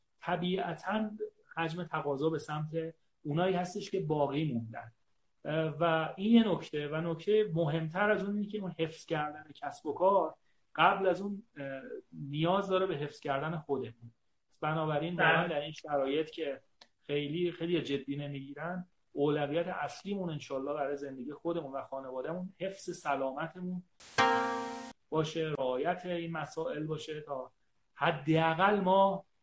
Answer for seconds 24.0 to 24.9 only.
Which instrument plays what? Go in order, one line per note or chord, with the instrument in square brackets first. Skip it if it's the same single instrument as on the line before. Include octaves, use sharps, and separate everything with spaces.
[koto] A#3 C4 A#4